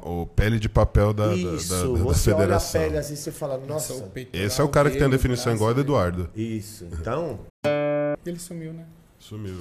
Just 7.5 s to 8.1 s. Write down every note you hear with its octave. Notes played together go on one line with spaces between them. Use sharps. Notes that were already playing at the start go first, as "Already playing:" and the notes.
D3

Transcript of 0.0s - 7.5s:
o pele de papel da, da- Isso, da, da, você olha a federação. pele assim e você fala, nossa. Esse é o cara que tem a definição o igual do Eduardo. Isso, então